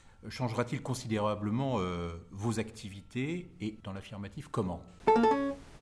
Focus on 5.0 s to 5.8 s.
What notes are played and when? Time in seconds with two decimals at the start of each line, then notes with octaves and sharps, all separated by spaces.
5.08 A4
5.16 A#3
5.23 A4
5.31 C#4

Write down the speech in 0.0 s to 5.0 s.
changera-t-il considérablement vos activités et dans l'affirmatif, comment?